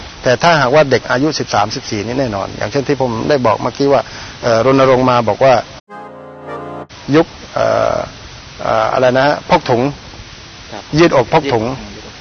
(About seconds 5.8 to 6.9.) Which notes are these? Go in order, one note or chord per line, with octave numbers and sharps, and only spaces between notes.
F2 D3 F3 G#3 G#4 C5
A#4 D5